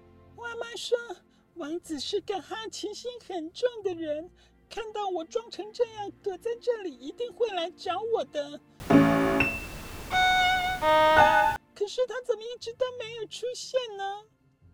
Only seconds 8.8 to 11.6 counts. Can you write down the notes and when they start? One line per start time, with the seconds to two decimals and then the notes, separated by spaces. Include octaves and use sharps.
8.90 A1 C#4
9.40 E7
10.12 F#5
10.83 D#4
11.17 G#5 A5 F#6